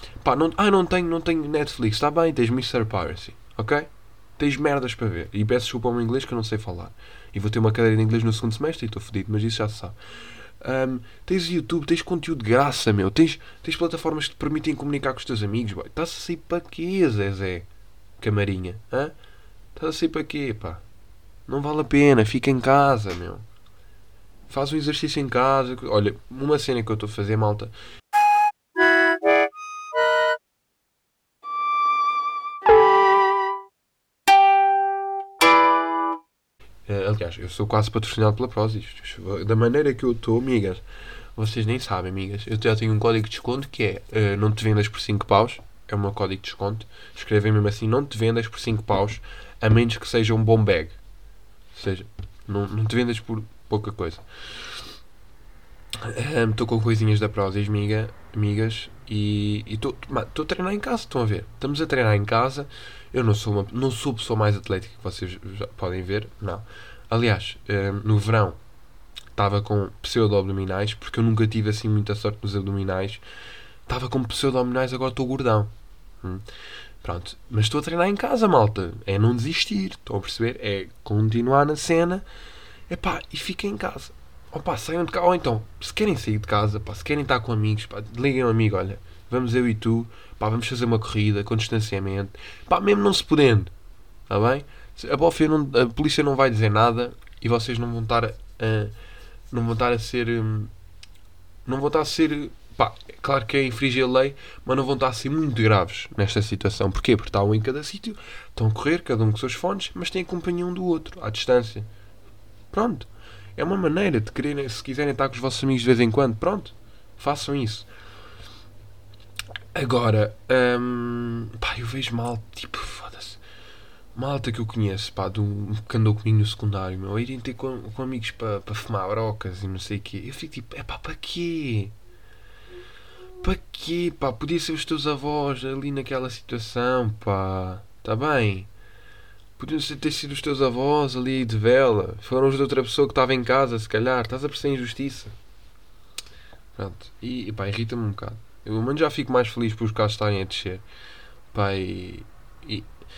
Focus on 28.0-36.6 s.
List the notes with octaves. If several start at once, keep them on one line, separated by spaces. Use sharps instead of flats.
G#5
E4 F#4 B5 G#6
E4 G#4 D5 F#5
D#6
A#4 D#5 B5 F#6
D6
G4 A4 G#5 B5
G4
E4 G#4 B4 D5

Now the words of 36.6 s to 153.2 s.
Uh, aliás, eu sou quase patrocinado pela Prozis. Da maneira que eu estou, amigas, vocês nem sabem, amigas. Eu já tenho um código de desconto que é uh, não te vendas por 5 paus. É o meu código de desconto. Escrevem mesmo assim, não te vendas por 5 paus, a menos que seja um bom bag. Ou seja, não, não te vendas por pouca coisa. Estou um, com coisinhas da Prozis, amiga, amigas, e estou a treinar em casa, estão a ver? Estamos a treinar em casa. Eu não sou, uma, não sou a pessoa mais atlética que vocês podem ver, não. Aliás, um, no verão estava com pseudo-abdominais, porque eu nunca tive assim muita sorte nos abdominais. Estava com pseudo-abdominais, agora estou gordão. Hum. Pronto, mas estou a treinar em casa, malta. É não desistir, estão a perceber? É continuar na cena, epá, e fiquem em casa opá, saiam de casa. Ou então, se querem sair de casa, pá, se querem estar com amigos, pá, liguem um amigo, olha, vamos eu e tu, pá, vamos fazer uma corrida com distanciamento, pá, mesmo não se podendo, está bem? A, não, a polícia não vai dizer nada e vocês não vão estar a, não vão estar a ser, hum, não vão estar a ser, pá, claro que é infringir a lei, mas não vão estar a ser muito graves nesta situação. Porquê? Porque está um em cada sítio, estão a correr, cada um com seus fones, mas têm companhia um do outro, à distância. Pronto. É uma maneira de quererem, se quiserem estar com os vossos amigos de vez em quando, pronto, façam isso. Agora, hum, pá, eu vejo mal, tipo, foda-se. Malta que eu conheço, pá, do, que andou comigo no secundário, meu, a irem ter com, com amigos para pa fumar brocas e não sei o quê. Eu fico tipo, é pá, para quê? Para quê, pá? Podia ser os teus avós ali naquela situação, pá. Está bem? Podiam ter sido os teus avós ali de vela. Foram os de outra pessoa que estava em casa, se calhar. Estás a perceber a injustiça. Pronto. E, e pá, irrita-me um bocado. Eu, mano, já fico mais feliz por os casos estarem a descer. Pá, e, e